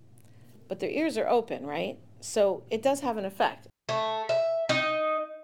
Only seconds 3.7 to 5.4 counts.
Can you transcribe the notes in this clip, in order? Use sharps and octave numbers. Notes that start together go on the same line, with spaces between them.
A3
E5
D#4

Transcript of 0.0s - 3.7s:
But their ears are open, right? So it does have an effect.